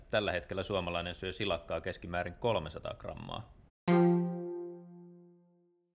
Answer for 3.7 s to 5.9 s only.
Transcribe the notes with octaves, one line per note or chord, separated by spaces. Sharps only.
F3 G4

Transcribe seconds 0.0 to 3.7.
Et tällä hetkellä suomalainen syö silakkaa keskimäärin 300 grammaa